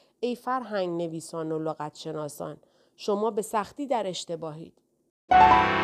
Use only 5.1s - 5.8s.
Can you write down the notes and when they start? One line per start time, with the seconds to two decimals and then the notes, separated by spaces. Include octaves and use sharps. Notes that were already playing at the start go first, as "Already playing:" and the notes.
5.31 G2 E3 A3 C4 F#4 F#5
5.40 A5
5.51 B5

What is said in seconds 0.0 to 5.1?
ای فرهنگ نویسان و لغت شناسان شما به سختی در اشتباهید.